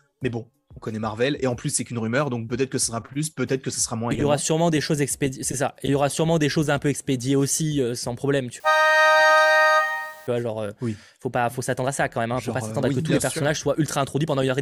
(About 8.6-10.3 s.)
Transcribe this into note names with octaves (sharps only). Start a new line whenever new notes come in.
D#5 G5 A#5 D#6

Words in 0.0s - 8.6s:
Mais bon, on connaît Marvel et en plus c'est qu'une rumeur donc peut-être que ce sera plus peut-être que ce sera moins il y aura sûrement des choses expédiées c'est ça il y aura sûrement des choses un peu expédiées aussi euh, sans problème tu